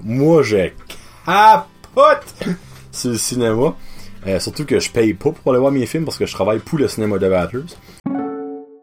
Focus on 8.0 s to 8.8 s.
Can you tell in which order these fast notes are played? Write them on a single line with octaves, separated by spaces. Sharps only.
C#4 C#5 F#5 A4